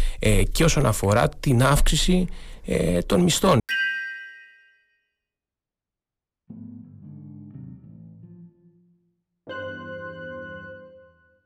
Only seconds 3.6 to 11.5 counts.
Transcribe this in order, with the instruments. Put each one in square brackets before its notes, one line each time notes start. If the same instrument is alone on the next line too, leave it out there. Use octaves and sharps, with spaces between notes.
[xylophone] G6 A#6 B6 D#7 F7 F#7
[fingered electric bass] G#2 F3 A3 B3
G1
G#2 D3
D#2 C3 F#3
A1
F3
[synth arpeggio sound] E2 G2 C5 F#6